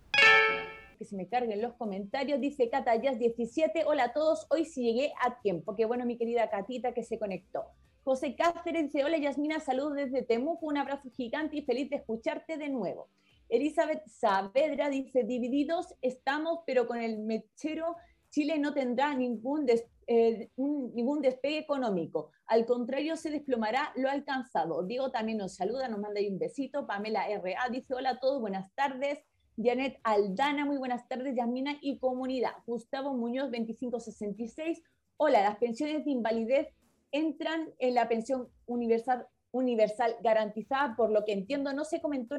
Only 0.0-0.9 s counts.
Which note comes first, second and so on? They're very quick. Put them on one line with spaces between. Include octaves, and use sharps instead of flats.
G#5 C#5 A4 G5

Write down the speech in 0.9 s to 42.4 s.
que se me carguen los comentarios. Dice Catayas17, hola a todos, hoy sí llegué a tiempo. Qué bueno, mi querida Catita que se conectó. José Cáceres dice, hola Yasmina, saludos desde Temuco, un abrazo gigante y feliz de escucharte de nuevo. Elizabeth Saavedra dice, divididos estamos, pero con el mechero Chile no tendrá ningún, eh, ningún despegue económico. Al contrario, se desplomará lo alcanzado. Diego también nos saluda, nos manda un besito. Pamela R.A. dice, hola a todos, buenas tardes. Janet Aldana, muy buenas tardes, Yasmina y comunidad. Gustavo Muñoz, 2566. Hola, las pensiones de invalidez entran en la pensión universal, universal garantizada, por lo que entiendo, no se comentó